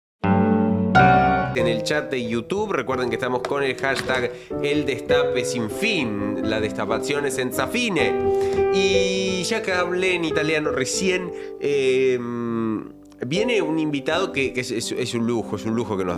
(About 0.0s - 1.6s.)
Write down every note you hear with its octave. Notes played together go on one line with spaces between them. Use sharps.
G2 F#3 A3
C2 G3 C#4 F#5 F6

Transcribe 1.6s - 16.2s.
en el chat de YouTube. Recuerden que estamos con el hashtag El Destape Sin Fin, la destapación es en Zafine. Y ya que hablé en italiano recién, eh, Viene un invitado que, que es, es- es un lujo, es un lujo que nos